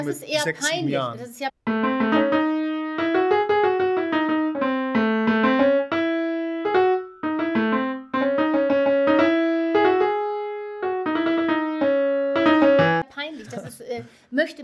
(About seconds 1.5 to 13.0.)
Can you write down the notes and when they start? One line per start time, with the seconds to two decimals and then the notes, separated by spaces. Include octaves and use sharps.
1.67 A3
1.83 C4
2.00 A3
2.12 D#4
2.16 C#4
2.32 D#4
2.98 E4
3.14 F#4
3.31 G#4
3.49 G#4
3.63 F#4
3.80 F#4
3.97 E4
4.12 D#4
4.29 D#4
4.55 C#4
4.61 C4
4.95 A3
5.27 A3
5.43 C4
5.59 C#4
5.92 E4
6.65 G#4
6.74 F#4
7.23 D#4
7.39 E4
7.55 A3
7.72 C4
8.14 C4
8.21 C#4
8.38 D#4
8.54 C#4
8.70 C#4
8.86 C#4
9.07 D#4
9.19 E4
9.75 G#4
9.85 F#4
10.00 G#4
10.82 F#4
11.06 D#4
11.15 E4
11.26 E4
11.38 E4
11.48 D#4
11.81 C#4
12.36 E4
12.46 D#4
12.62 C#4
12.79 E3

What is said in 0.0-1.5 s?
das mit ist eher peinlich. Jahren. Das ist ja